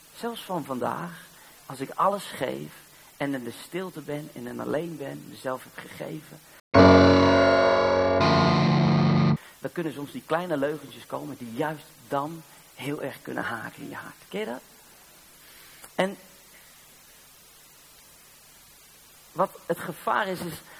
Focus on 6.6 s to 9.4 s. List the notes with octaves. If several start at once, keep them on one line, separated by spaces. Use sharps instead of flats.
F#1 F#2 C#5 D5
D2 F3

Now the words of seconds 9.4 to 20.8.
dan kunnen soms die kleine leugentjes komen die juist dan heel erg kunnen haken in je hart. Ken je dat? En wat het gevaar is, is